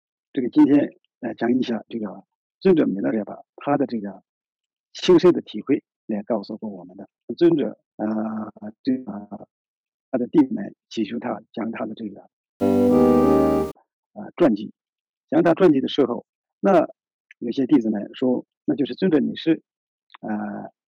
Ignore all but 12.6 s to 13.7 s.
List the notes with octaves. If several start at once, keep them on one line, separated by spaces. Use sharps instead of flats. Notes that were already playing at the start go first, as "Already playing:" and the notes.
Already playing: G2 G3 B3
D#2 D#3 G#3 D#4 G4
C#4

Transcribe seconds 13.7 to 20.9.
啊传记，讲他传记的时候，那有些弟子们说，那就是尊者你是，啊，